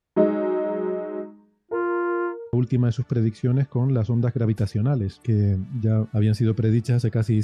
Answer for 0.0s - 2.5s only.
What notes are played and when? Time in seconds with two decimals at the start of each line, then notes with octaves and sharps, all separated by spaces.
0.16 F#3 G#3 D#4
1.71 F4 A#4